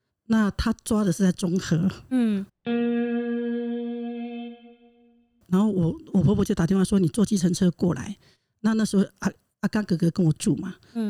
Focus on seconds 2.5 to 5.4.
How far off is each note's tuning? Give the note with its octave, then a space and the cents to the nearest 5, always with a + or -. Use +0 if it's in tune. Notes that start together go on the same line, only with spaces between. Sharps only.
A#3 +30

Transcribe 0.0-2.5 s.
那他抓的是在中和，嗯。